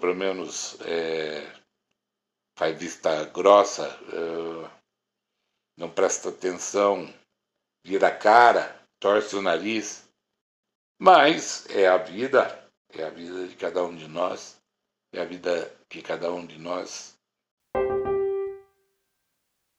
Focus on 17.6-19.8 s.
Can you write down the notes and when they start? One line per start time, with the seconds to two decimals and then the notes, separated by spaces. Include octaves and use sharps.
17.75 G4 C5
17.90 G4
18.05 G4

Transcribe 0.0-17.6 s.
pelo menos é, faz vista grossa. É, não presta atenção, vira a cara, torce o nariz. Mas é a vida, é a vida de cada um de nós, é a vida que cada um de nós